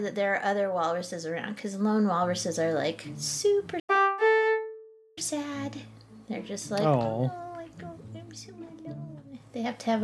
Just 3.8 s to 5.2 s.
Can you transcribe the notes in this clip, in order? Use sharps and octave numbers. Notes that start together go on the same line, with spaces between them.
G4
A4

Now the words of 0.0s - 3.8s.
that there are other walruses around because lone walruses are like super